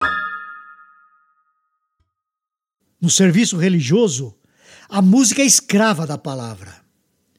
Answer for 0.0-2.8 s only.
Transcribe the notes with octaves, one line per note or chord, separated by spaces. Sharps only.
D#6 F6 G#6 A6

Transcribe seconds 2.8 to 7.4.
no serviço religioso, a música é escrava da palavra.